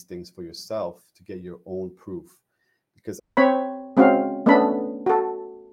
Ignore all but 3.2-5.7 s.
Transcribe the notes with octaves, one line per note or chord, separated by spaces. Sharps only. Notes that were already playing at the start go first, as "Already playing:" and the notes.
C4 C#5 B5
G#3 C4 C#4 F#4 F5
A3 B3 C#4 D4 A4 B5
F#4 A4